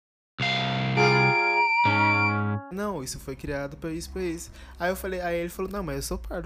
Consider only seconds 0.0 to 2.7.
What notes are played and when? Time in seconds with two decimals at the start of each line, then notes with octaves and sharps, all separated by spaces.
0.40 C2 F5
0.96 G3 F4 G#4 A#5 D7
1.85 G#2 C#4